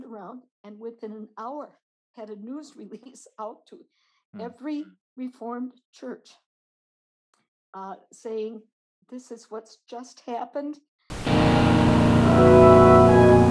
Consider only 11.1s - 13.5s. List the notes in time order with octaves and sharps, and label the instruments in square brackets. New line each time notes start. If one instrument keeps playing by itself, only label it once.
[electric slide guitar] F2 A#2 D#3
[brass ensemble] F#4 B4 E5
B2 G#5